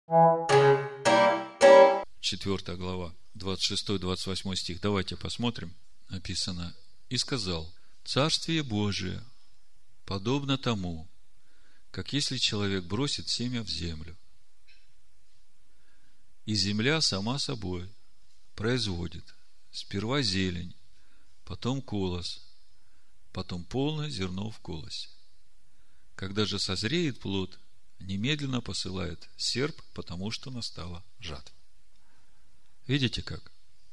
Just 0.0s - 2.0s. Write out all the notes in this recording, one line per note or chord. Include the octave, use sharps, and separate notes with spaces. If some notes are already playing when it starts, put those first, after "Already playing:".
E3
C#3 E3 G#3
G3 A#3 E4
G3 A#3 C#4 E4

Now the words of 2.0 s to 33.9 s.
4 глава, 26-28 стих. Давайте посмотрим. Написано. И сказал, Царствие Божие подобно тому, как если человек бросит семя в землю, и земля сама собой производит сперва зелень, потом колос, потом полное зерно в колосе. Когда же созреет плод, немедленно посылает серп, потому что настала жатва. Видите как?